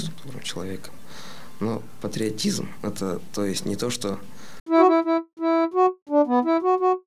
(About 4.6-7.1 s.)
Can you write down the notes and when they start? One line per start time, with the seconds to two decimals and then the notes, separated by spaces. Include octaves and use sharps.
4.69 E4
4.78 F#4
4.87 E4
5.05 E4
5.39 E4
5.74 F#4
6.09 D4
6.27 B3
6.45 E4
6.62 F#4
6.80 F#4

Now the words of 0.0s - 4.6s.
Просто добрым человеком. Но патриотизм это то есть не то, что